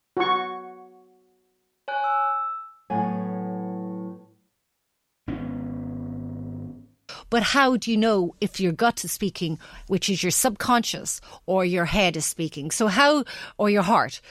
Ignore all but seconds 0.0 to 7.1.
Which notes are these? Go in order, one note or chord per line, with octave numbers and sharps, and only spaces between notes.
F#4 C#6
C#5 G#5 F#6
E6
A2 F#3 B3 G#5
G#1 B3 C#4